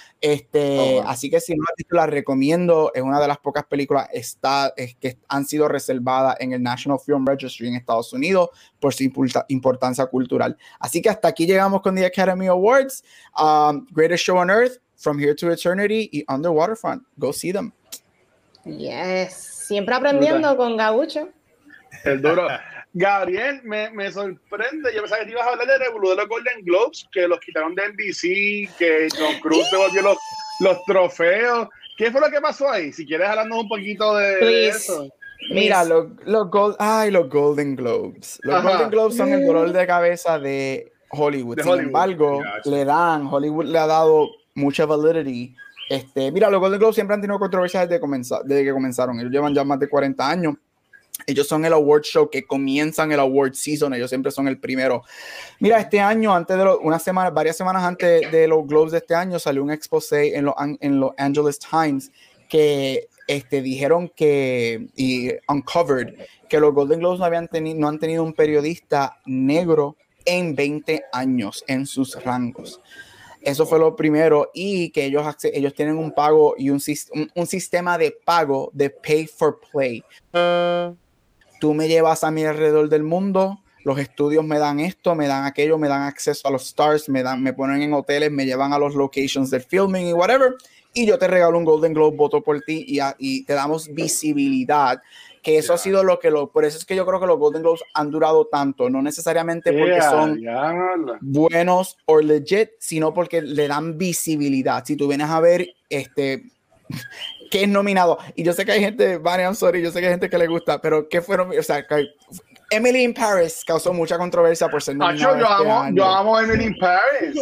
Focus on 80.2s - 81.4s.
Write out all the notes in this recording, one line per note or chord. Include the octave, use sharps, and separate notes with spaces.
F3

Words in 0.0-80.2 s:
Este, oh, Así que si no la recomiendo. Es una de las pocas películas está, es, que han sido reservadas en el National Film Registry en Estados Unidos por su importancia cultural. Así que hasta aquí llegamos con The Academy Awards. Um, greatest Show on Earth, From Here to Eternity y Underwater Front. Go see them. Yes. Siempre aprendiendo con Gaucho. El duro. Gabriel, me, me, sorprende. Yo pensaba que te ibas a hablar de Revolu de los Golden Globes, que los quitaron de NBC, que Tom Cruise devolvió los, los trofeos. ¿Qué fue lo que pasó ahí? Si quieres hablarnos un poquito de, eso. Mira, los, los, ay, los Golden Globes. Los Golden Globes son el dolor de cabeza de Hollywood. Sin embargo, le dan, Hollywood le ha dado mucha validity. Este, mira, los Golden Globes siempre han tenido controversias desde, comenzar, desde que comenzaron. Ellos llevan ya más de 40 años ellos son el award show que comienzan el award season, ellos siempre son el primero. Mira, este año, antes de una semana, varias semanas antes de los Globes de este año, salió un exposé en los en los Angeles Times que este, dijeron que, y uncovered, que los Golden Globes no, habían tenido, no han tenido un periodista negro en 20 años en sus rangos. Eso fue lo primero y que ellos, ellos tienen un pago y un, un, un sistema de pago de pay for play